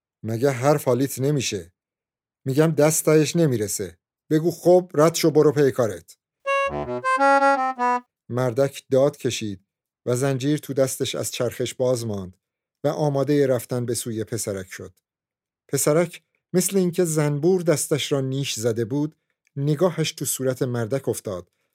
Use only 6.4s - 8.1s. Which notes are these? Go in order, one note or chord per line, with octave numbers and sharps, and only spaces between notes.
C#5
D2
B2
C5
C#4
C#4
C4
B3